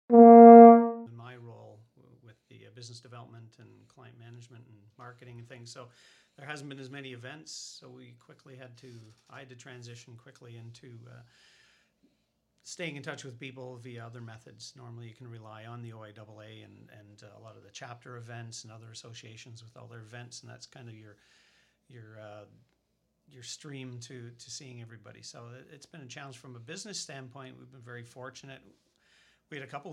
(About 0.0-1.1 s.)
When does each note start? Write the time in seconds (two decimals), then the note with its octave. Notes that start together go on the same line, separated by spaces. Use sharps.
0.12 A#3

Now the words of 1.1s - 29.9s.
in my role with the uh, business development and client management and marketing and things. So there hasn't been as many events, so we quickly had to I had to transition quickly into uh, staying in touch with people via other methods. Normally, you can rely on the OIAA and and uh, a lot of the chapter events and other associations with all their events, and that's kind of your your uh, your stream to to seeing everybody. So it, it's been a challenge from a business standpoint. We've been very fortunate. We had a couple